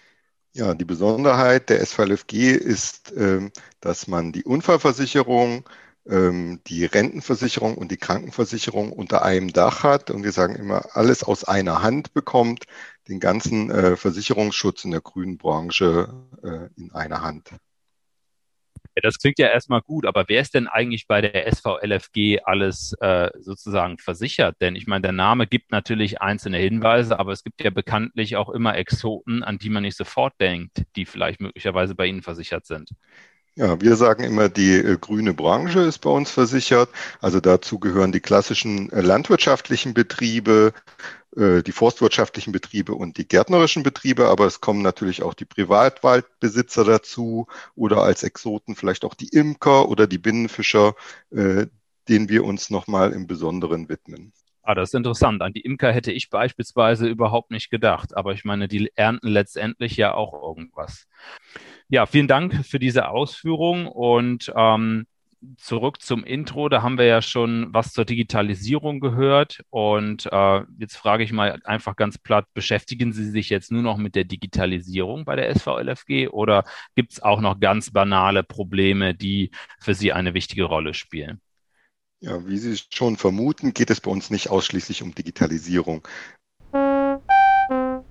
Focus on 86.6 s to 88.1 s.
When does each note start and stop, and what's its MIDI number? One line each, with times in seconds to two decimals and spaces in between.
86.74 87.13 61
87.29 87.65 79
87.70 87.97 60